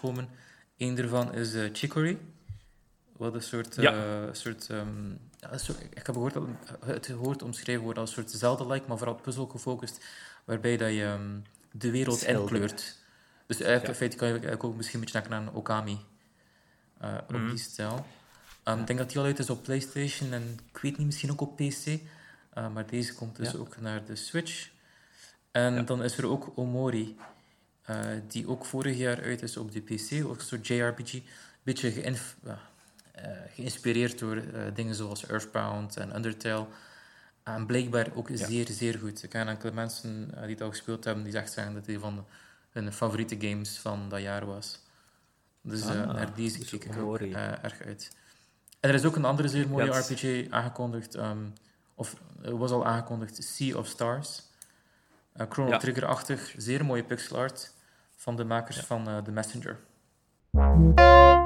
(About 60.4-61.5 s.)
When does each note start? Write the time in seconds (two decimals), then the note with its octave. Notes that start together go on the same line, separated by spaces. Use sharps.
60.54 C#2
60.74 E3
60.98 F4 C#5